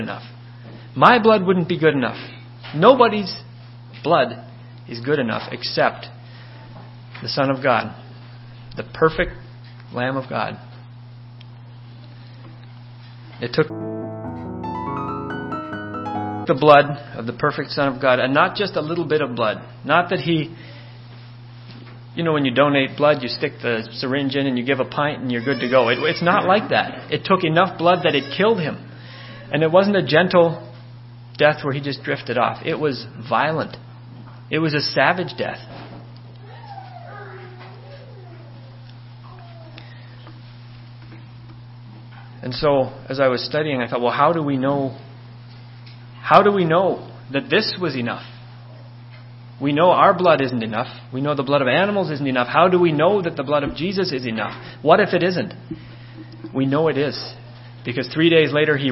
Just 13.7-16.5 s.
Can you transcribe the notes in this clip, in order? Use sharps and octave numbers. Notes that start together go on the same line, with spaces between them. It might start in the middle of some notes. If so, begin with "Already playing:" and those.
Already playing: A2 E3 A3 D#4
A3
A2
E2
F#3
E2 A5
B5
C#3 C#6
D#6
C#3 E6
E2 F#6
D#4 E6
G#2 F#6
B3 E6
G#5
G#2 F#5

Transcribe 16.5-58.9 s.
the blood of the perfect Son of God, and not just a little bit of blood. Not that he, you know, when you donate blood, you stick the syringe in and you give a pint and you're good to go. It, it's not like that. It took enough blood that it killed him. And it wasn't a gentle death where he just drifted off. It was violent. It was a savage death. And so, as I was studying, I thought, well, how do we know? How do we know that this was enough? We know our blood isn't enough. We know the blood of animals isn't enough. How do we know that the blood of Jesus is enough? What if it isn't? We know it is. Because three days later, he